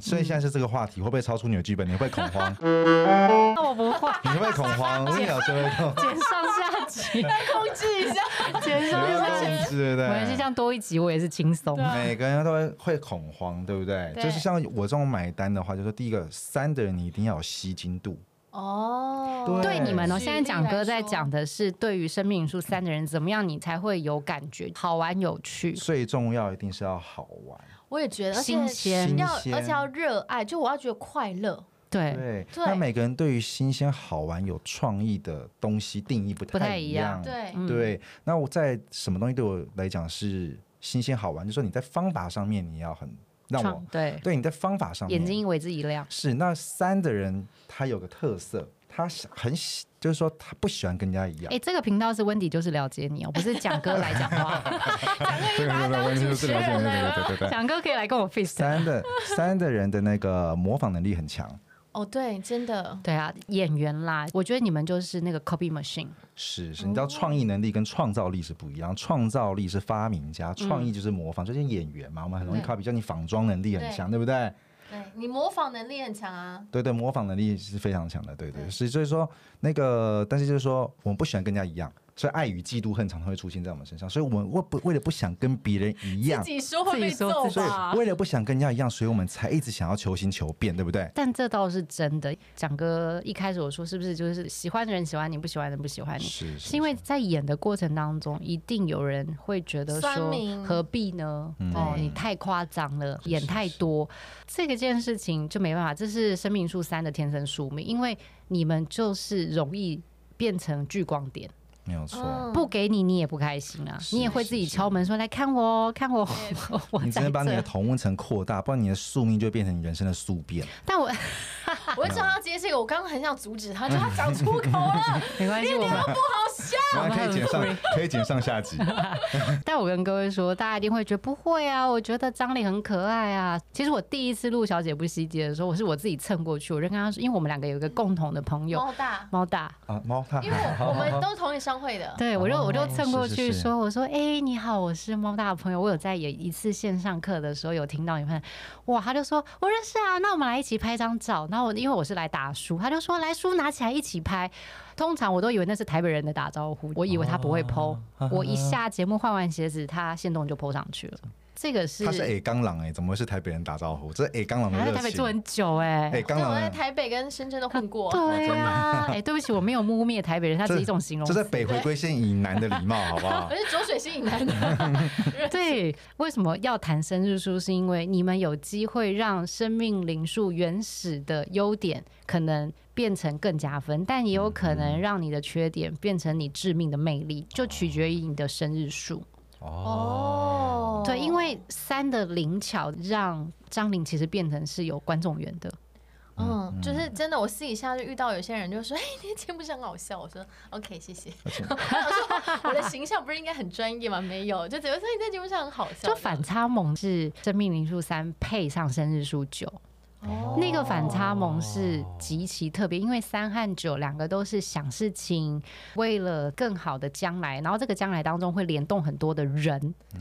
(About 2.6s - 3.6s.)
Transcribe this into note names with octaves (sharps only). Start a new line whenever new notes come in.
E3
E3
G3
A3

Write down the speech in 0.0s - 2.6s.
所以现在是这个话题，会不会超出你的剧本？你会恐慌？